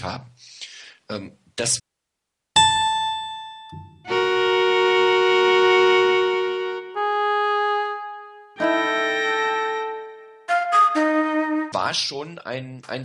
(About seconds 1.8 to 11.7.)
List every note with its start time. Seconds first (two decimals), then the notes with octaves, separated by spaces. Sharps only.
2.56 A5
4.07 F#4 A#4
6.96 G#4
8.60 D#4 E4 A4 E5 G5 A#6
10.49 F5
10.72 D#6
10.95 D#4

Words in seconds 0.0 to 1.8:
haben. Ähm, das